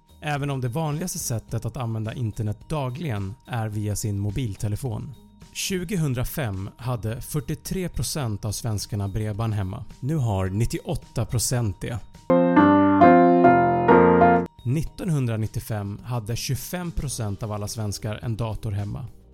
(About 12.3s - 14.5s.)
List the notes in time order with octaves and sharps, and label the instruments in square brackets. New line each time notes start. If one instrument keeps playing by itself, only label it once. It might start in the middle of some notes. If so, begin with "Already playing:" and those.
Already playing: [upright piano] F3 C4 C5
G2 D4
F3 C4 F4
F1 F4
F2 F3 A#3 A#4
F4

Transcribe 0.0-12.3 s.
Även om det vanligaste sättet att använda internet dagligen är via sin mobiltelefon. 2005 hade 43% av svenskarna bredband hemma. Nu har 98% det.